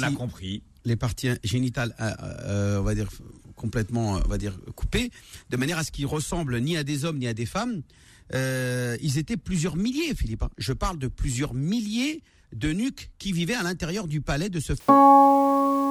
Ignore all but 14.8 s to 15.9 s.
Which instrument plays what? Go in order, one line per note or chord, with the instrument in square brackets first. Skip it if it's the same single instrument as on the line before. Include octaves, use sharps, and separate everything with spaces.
[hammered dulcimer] C#4